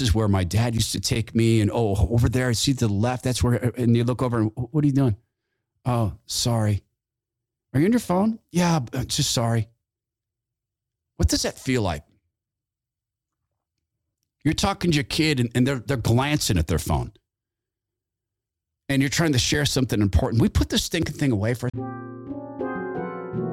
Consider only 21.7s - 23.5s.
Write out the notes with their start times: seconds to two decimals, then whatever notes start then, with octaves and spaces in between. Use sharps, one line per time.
21.74 A#2 C4 G4
22.27 C#4 D4
22.59 C4 F4 F#4 G#4 C5
22.75 F#3
22.95 F3 F#3 F4 A4 B4 F#5
23.33 B2 E3 F#3 A3 A#3 F#4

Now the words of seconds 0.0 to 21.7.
is where my dad used to take me. And oh, over there, I see to the left. That's where, and you look over and what are you doing? Oh, sorry. Are you on your phone? Yeah, uh, just sorry. What does that feel like? You're talking to your kid and, and they're, they're glancing at their phone and you're trying to share something important, we put this stinking thing away for a